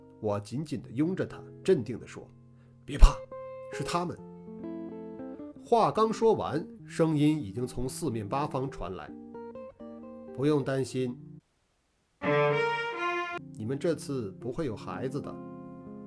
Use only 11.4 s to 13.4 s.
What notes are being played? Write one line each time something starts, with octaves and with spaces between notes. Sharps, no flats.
D3
A#4
F4